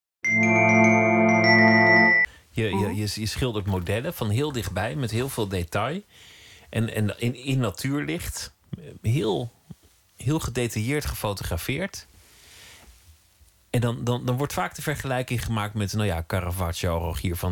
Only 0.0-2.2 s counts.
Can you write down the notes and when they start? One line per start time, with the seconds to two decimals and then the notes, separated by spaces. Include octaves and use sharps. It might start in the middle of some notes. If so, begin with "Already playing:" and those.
0.25 A2 F3 A3 C7
0.43 D7
0.56 C#7
0.69 C7
0.84 C#7
1.29 C7
1.44 B6
1.59 A#6
1.68 B6
1.78 A#6
1.87 B6
1.96 A#6
2.06 B6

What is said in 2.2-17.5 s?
Je, je, je, je schildert modellen van heel dichtbij met heel veel detail. En, en in, in natuurlicht. Heel, heel gedetailleerd gefotografeerd. En dan, dan, dan wordt vaak de vergelijking gemaakt met, nou ja, Caravaggio, Rogier van